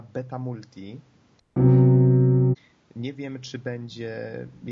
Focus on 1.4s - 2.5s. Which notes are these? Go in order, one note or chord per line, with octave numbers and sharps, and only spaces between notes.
C3 F#3 B3